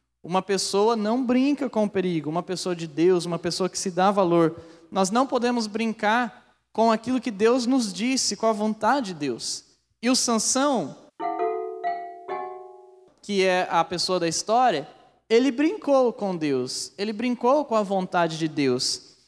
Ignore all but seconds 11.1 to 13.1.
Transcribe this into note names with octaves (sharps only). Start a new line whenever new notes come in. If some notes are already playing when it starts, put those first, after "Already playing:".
E4 G#4 F5 F#5
F#4 A4 F5 F#5
F5 G5
F#4 G4 D#5 F#5 G#5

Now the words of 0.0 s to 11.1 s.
Uma pessoa não brinca com o perigo, uma pessoa de Deus, uma pessoa que se dá valor. Nós não podemos brincar com aquilo que Deus nos disse, com a vontade de Deus. E o Sansão,